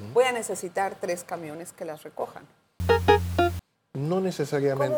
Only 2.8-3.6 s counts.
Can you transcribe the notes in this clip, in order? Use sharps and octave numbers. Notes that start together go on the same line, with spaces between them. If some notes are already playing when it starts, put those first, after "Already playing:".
Already playing: F2
G#4 A#4
F2 G#4 A#4
F4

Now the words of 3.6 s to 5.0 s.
No necesariamente.